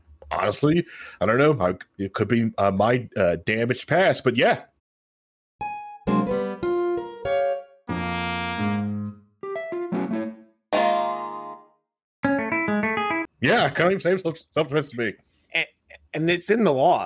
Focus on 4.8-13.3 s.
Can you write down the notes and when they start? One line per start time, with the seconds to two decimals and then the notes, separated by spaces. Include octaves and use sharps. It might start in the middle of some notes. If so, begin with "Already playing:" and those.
5.61 G#5
6.07 C3 F#3 G#3 A#3 C4 D4
6.27 G3 B3 B4
6.63 F4
6.97 A#4
7.25 G4 C#5 F5
7.89 F2 A#3
8.58 G#2
9.43 G4
9.56 E5
9.72 F4
9.92 F#3 A3 B3 C#4 E4 F#4
10.11 A3 E4 C#5
10.73 D#3 G#3 A#3 D#4 F4
12.25 C#4
12.39 A3
12.52 E4
12.68 G#3
12.83 A3
12.97 G#4
13.10 E4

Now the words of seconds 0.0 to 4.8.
Honestly, I don't know. I, it could be uh, my uh, damaged past, but yeah,